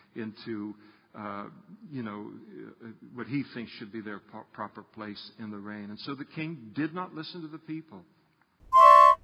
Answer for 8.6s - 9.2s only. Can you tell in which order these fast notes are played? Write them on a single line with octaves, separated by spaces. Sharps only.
C6 E5 C#6 D5